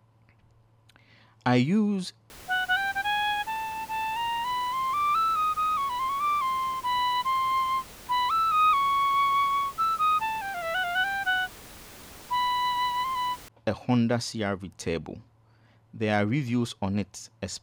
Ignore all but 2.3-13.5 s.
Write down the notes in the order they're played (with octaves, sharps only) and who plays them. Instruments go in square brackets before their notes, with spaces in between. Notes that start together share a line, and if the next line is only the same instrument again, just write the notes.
[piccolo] F#5
F#5
G5
G5
G#5
A5
A5
A#5
B5
C6
D6
E6
D#6
D#6
C#6
B5
C6
C#6
D6
C6
B5
C6
B5
E6
D#6
C#6
E6
D#6
A5
G5
F5
E5
F#5
F5
F#5
G5
F#5
B5
C6
B5